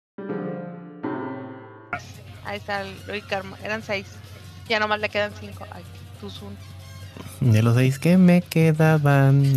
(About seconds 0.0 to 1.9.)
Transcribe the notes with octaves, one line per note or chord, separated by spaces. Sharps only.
G3
D3 F3
A2 C3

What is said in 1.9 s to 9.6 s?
Ah. Ahí está el Luis Karma. Eran seis. Ya nomás le quedan cinco. Ay, tú son. De los seis que me quedaban.